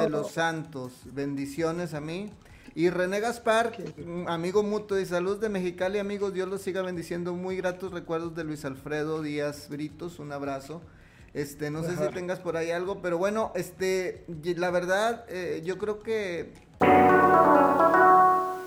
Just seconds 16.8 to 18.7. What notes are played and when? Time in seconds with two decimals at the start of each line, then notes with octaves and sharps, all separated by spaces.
16.81 F#2 D3 F#3 B3
16.95 B3
17.09 F#4
17.23 F#4
17.34 E4
17.45 D4
17.55 C#4
17.79 E4
17.94 F#4